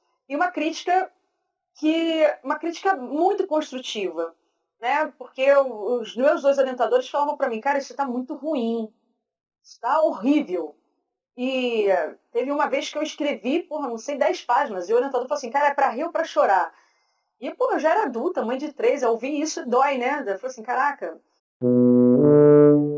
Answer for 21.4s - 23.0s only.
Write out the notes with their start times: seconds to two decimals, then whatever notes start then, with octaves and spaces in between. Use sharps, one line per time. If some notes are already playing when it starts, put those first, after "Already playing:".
21.63 B2
22.18 D3